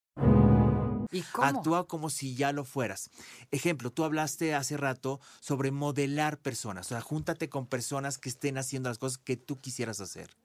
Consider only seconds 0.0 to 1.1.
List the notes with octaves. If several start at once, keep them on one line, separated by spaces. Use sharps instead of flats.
G#1 D2 A#2 C#3 G#3 B3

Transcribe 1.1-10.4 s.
¿Y cómo? Actúa como si ya lo fueras. Ejemplo, tú hablaste hace rato sobre modelar personas. O sea, júntate con personas que estén haciendo las cosas que tú quisieras hacer.